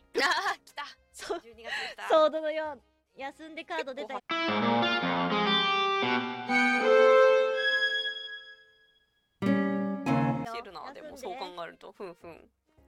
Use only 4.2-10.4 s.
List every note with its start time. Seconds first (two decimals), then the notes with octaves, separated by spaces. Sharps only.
4.31 E4
4.48 G#2
4.62 A#2
4.82 F4
5.03 F2
5.32 G#3
5.47 G4
6.03 B2
6.48 B3 G5 C#7
6.81 A4 C5
7.56 G#6
9.42 G3 C#4
10.06 D#2 C#3 C4 G#5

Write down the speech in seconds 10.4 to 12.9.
走るな。でもそう考えるとふんふん。